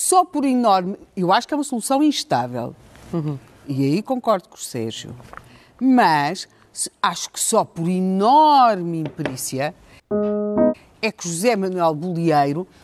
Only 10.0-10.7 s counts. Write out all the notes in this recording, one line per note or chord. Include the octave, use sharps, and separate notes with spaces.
G#3
B3 D#4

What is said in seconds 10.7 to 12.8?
é que José Manuel Bolieiro